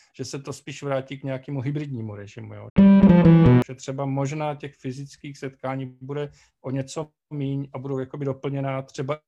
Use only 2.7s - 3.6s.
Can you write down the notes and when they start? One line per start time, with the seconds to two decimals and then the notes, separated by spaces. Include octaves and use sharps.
2.78 G3
3.03 G3
3.09 F3
3.25 E3
3.46 B2